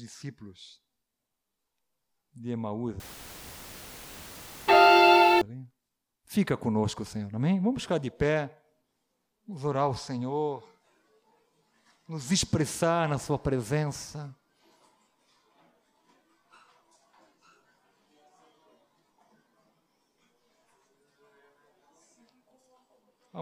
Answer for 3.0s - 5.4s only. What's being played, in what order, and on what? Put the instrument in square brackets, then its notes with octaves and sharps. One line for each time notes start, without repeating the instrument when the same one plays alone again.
[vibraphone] F4 [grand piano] G4 D#5 [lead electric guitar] A4 [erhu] F5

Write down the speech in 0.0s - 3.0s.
discípulos de Emaús